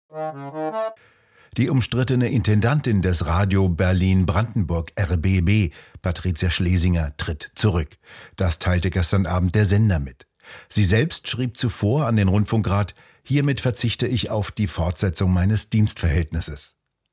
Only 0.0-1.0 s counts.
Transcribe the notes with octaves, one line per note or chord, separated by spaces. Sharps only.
D#3
C#3
D#3
A3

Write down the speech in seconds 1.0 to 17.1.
Die umstrittene Intendantin des Radio Berlin-Brandenburg RBB, Patricia Schlesinger, tritt zurück. Das teilte gestern Abend der Sender mit. Sie selbst schrieb zuvor an den Rundfunkrat, hiermit verzichte ich auf die Fortsetzung meines Dienstverhältnisses.